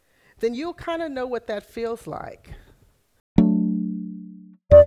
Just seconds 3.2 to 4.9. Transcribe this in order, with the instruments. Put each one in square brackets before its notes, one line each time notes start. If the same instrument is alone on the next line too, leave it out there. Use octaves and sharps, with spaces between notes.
[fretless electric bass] F#3 A3 D4
[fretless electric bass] E2 [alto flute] D5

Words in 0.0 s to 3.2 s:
then you'll kind of know what that feels like.